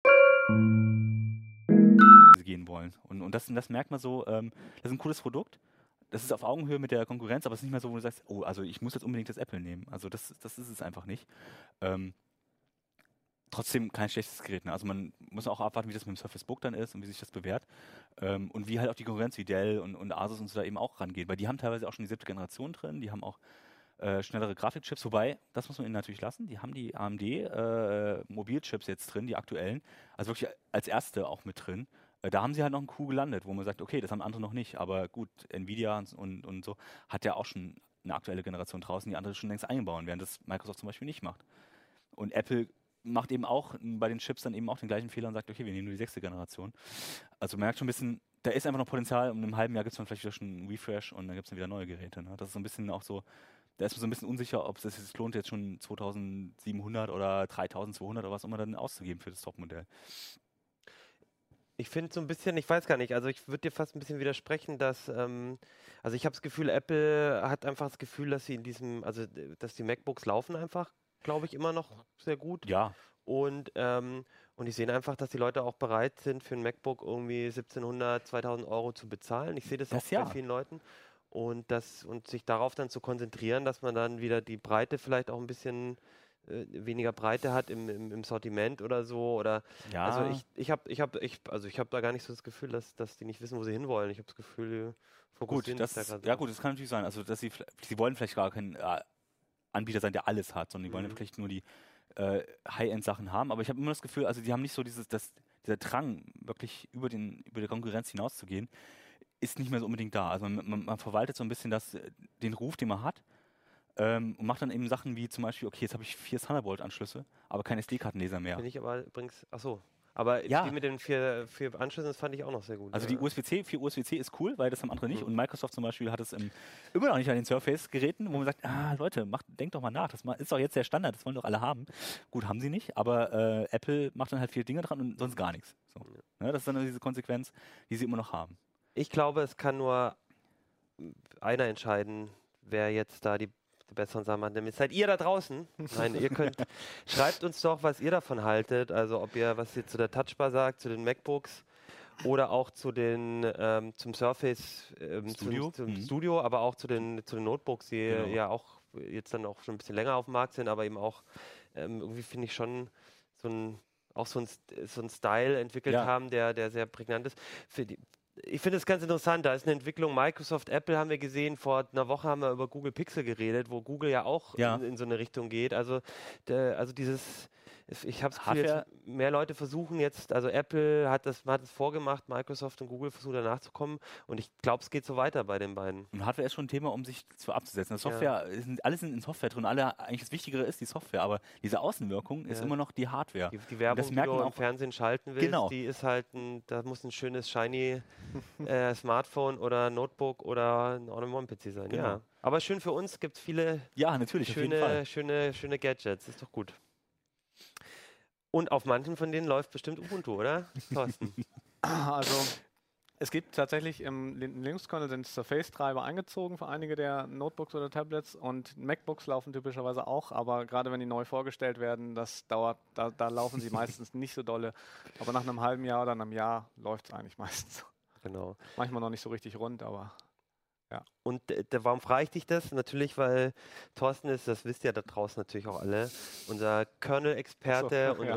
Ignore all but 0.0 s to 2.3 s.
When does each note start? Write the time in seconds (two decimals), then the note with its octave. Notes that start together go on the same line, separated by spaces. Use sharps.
0.05 C5 C#5 F6 D7
0.49 A2
1.69 E3 G#3 A#3
1.99 E6 F#6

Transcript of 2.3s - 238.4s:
sie gehen wollen. Und, und das, das merkt man so, ähm, das ist ein cooles Produkt. Das ist auf Augenhöhe mit der Konkurrenz, aber es ist nicht mehr so, wo du sagst, oh, also ich muss jetzt unbedingt das Apple nehmen. Also das, das ist es einfach nicht. Ähm, trotzdem kein schlechtes Gerät. Ne? Also man muss auch abwarten, wie das mit dem Surface Book dann ist und wie sich das bewährt. Ähm, und wie halt auch die Konkurrenz wie Dell und, und Asus und so da eben auch rangeht. Weil die haben teilweise auch schon die siebte Generation drin, die haben auch äh, schnellere Grafikchips, wobei, das muss man ihnen natürlich lassen, die haben die AMD äh, Mobilchips jetzt drin, die aktuellen, also wirklich als erste auch mit drin. Äh, da haben sie halt noch einen Coup gelandet, wo man sagt, okay, das haben andere noch nicht, aber gut, Nvidia und, und, so hat ja auch schon eine aktuelle Generation draußen, die andere schon längst einbauen, während das Microsoft zum Beispiel nicht macht. Und Apple macht eben auch bei den Chips dann eben auch den gleichen Fehler und sagt, okay, wir nehmen nur die sechste Generation. Also man merkt schon ein bisschen, da ist einfach noch Potenzial. Um einem halben Jahr gibt es dann vielleicht wieder schon einen Refresh und dann gibt es dann wieder neue Geräte. Ne? Das ist so ein bisschen auch so, da ist man so ein bisschen unsicher, ob es sich lohnt, jetzt schon 2700 oder 3200 oder was immer dann auszugeben für das Topmodell. Ich finde so ein bisschen, ich weiß gar nicht, also ich würde dir fast ein bisschen widersprechen, dass, ähm, also ich habe das Gefühl, Apple hat einfach das Gefühl, dass sie in diesem, also dass die MacBooks laufen einfach, glaube ich, immer noch sehr gut. Ja, Und, ähm, und ich sehe einfach, dass die Leute auch bereit sind, für ein MacBook irgendwie 1700, 2000 Euro zu bezahlen. Ich sehe das, Das auch ja. bei vielen Leuten. Und, das, und sich darauf dann zu konzentrieren, dass man dann wieder die Breite vielleicht auch ein bisschen äh, weniger Breite hat im, im, im Sortiment oder so. Oder Ja. also ich, ich habe ich hab, ich, also ich hab da gar nicht so das Gefühl, dass, dass die nicht wissen, wo sie hinwollen. Ich habe das Gefühl, fokussieren Gut, das, da ja gut, das kann natürlich sein. Also, dass sie, sie wollen vielleicht gar keinen äh, Anbieter sein, der alles hat, sondern die wollen Mhm. vielleicht nur die äh, High-End-Sachen haben. Aber ich habe immer das Gefühl, also die haben nicht so dieses, das, dieser Drang, wirklich über den über die Konkurrenz hinauszugehen, ist nicht mehr so unbedingt da. Also man, man, man verwaltet so ein bisschen das, äh, den Ruf, den man hat. Ähm, und macht dann eben Sachen wie zum Beispiel, okay, jetzt habe ich vier Thunderbolt-Anschlüsse, aber kein SD-Kartenleser mehr. Bin ich aber übrigens, ach so. Aber Ja. die mit den vier, vier Anschlüssen, das fand ich auch noch sehr gut. Also ja. die USB-C, für USB-C ist cool, weil das haben andere nicht. Mhm. Und Microsoft zum Beispiel hat es im, immer noch nicht an den Surface-Geräten, wo man sagt, ah Leute, macht, denkt doch mal nach, das ist doch jetzt der Standard, das wollen doch alle haben. Gut, haben sie nicht, aber äh, Apple macht dann halt viele Dinge dran und sonst gar nichts. So. Ne, das ist dann diese Konsequenz, die sie immer noch haben. Ich glaube, es kann nur einer entscheiden, wer jetzt da die, die besseren Sachen. Nämlich seid ihr da draußen. Nein, ihr könnt, schreibt uns doch, was ihr davon haltet. Also ob ihr, was ihr zu der Touchbar sagt, zu den MacBooks oder auch zu den ähm, zum Surface ähm, Studio. Zum, zum Mhm. Studio, aber auch zu den zu den Notebooks, die Genau. ja auch jetzt dann auch schon ein bisschen länger auf dem Markt sind, aber eben auch ähm, irgendwie finde ich schon so ein auch so ein, so ein Style entwickelt Ja. haben, der, der sehr prägnant ist. Für die, ich finde es ganz interessant, da ist eine Entwicklung, Microsoft, Apple haben wir gesehen, vor einer Woche haben wir über Google Pixel geredet, wo Google ja auch Ja. In, in so eine Richtung geht. Also, der, also dieses, ich habe jetzt mehr Leute versuchen jetzt, also Apple hat das, hat es vorgemacht, Microsoft und Google versuchen danach zu kommen und ich glaube, es geht so weiter bei den beiden. Und Hardware ist schon ein Thema, um sich zu abzusetzen. Das Software, sind, alle sind in Software drin, alle, eigentlich das Wichtigere ist die Software, aber diese Außenwirkung ist Ja. immer noch die Hardware. Die, die Werbung, das die du man im auch- Fernsehen schalten willst, Genau. die ist halt ein, da muss ein schönes shiny äh, Smartphone oder Notebook oder ein All-in-One-PC sein. Genau. Ja. Aber schön für uns gibt es viele Ja, natürlich, schöne, schöne, schöne Gadgets. Ist doch gut. Und auf manchen von denen läuft bestimmt Ubuntu, oder? Thorsten. Also es gibt tatsächlich im Lin- Linux-Kernel sind Surface-Treiber eingezogen für einige der Notebooks oder Tablets und MacBooks laufen typischerweise auch, aber gerade wenn die neu vorgestellt werden, das dauert, da, da laufen sie meistens nicht so dolle. Aber nach einem halben Jahr oder einem Jahr läuft es eigentlich meistens. genau. Manchmal noch nicht so richtig rund, aber Und äh, warum frage ich dich das? Natürlich, weil Thorsten ist, das wisst ihr da draußen natürlich auch alle, unser Kernel-Experte so, und ja.